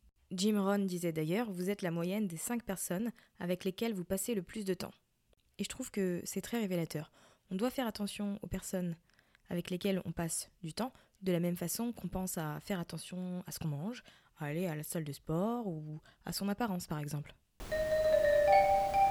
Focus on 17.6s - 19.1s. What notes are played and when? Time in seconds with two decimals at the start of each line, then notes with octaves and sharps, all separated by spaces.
17.72 D#5
17.92 D#5
18.05 D#5
18.13 D5
18.25 D#5
18.33 D5
18.48 G5
18.52 F#5
18.94 G5